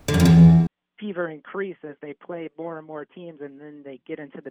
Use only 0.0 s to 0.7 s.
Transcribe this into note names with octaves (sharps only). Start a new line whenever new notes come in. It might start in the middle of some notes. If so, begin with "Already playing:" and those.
D3
F#2
F2
E2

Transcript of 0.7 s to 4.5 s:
fever increase as they play more and more teams, and then they get into the